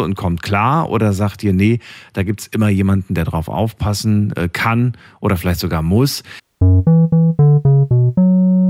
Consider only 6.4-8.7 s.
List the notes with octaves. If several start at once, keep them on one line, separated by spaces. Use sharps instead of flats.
F#2
E3
E3
D3
C#3
B2
F#3